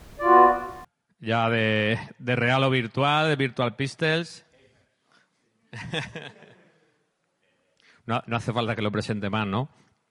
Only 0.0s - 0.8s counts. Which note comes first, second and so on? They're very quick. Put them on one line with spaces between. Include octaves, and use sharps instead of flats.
D5 F4 F#4 B3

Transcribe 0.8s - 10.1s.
ya de, real o virtual, de Virtual Pistols. no, hace falta que lo presente más, ¿no?